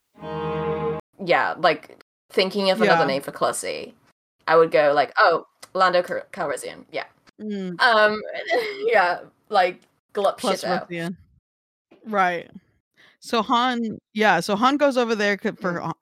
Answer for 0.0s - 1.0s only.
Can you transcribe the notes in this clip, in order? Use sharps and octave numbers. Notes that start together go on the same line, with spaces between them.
E2 D#3 G#3 D#4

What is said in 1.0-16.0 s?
yeah like thinking of another name for Clussy. I would go like oh Lando Cal- Calrissian yeah Mm, um yeah like glup plus shit out. Right. So Han, yeah. So Han goes over there for Mm.